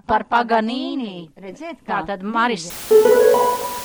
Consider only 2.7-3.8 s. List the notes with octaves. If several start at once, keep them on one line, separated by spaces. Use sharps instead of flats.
A4
B4
C#5
B5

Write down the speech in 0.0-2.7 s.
Par Paganīni. Redziet, kā. Tātad Maris.